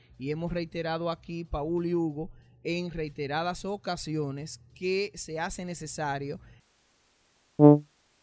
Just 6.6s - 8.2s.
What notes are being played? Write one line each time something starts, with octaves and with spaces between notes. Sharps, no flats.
D3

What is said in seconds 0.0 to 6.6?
y hemos reiterado aquí, Paul y Hugo, en reiteradas ocasiones que se hace necesario